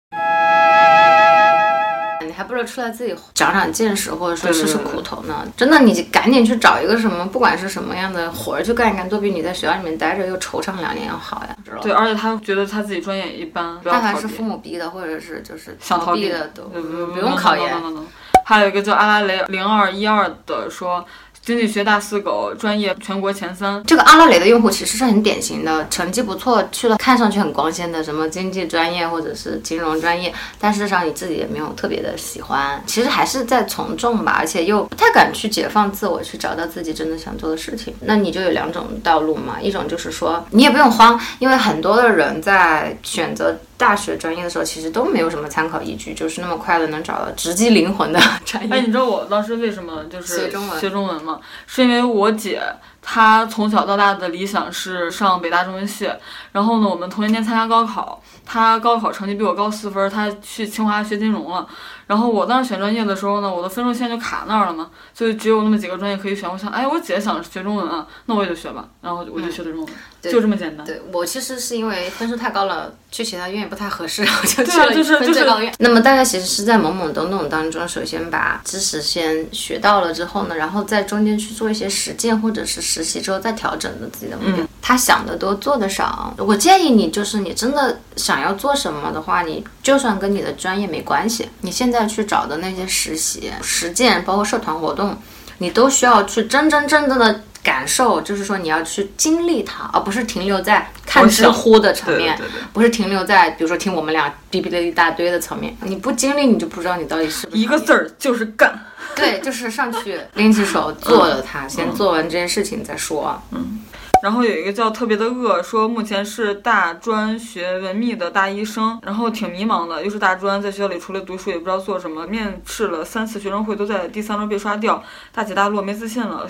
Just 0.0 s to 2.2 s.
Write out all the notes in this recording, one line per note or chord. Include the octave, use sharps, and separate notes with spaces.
E5 G#5